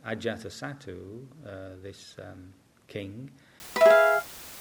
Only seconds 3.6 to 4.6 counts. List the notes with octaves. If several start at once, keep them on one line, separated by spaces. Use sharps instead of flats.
G#4 B4 E5 F5